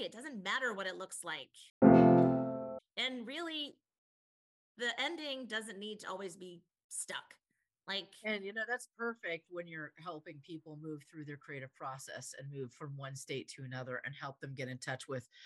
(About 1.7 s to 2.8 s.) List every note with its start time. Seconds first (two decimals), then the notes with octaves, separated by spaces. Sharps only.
1.82 C3 F3 A3 B3 C4